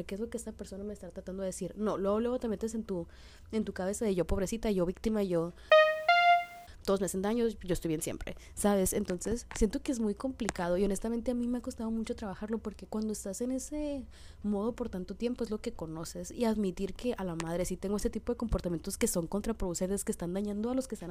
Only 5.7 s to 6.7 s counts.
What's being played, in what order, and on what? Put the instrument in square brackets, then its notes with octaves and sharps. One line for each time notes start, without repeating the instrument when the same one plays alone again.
[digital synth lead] D#5
F5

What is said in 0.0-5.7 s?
¿Qué es lo que esta persona me está tratando de decir? No, luego, luego te metes en tu, en tu cabeza de yo pobrecita, yo víctima, yo,